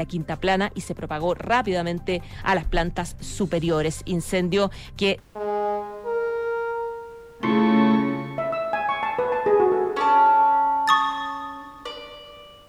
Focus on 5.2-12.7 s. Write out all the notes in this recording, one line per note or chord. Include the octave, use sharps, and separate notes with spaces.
G#3
A#4
C#3 A3 E4 F4 C6 C#6
E5
E6
G#5
C#6
A5
B4
A5
G#4
F#4
A4
C#4 D5 A5
C#6 D#6 A6
D5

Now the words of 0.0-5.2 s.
la quinta plana y se propagó rápidamente a las plantas superiores. Incendio que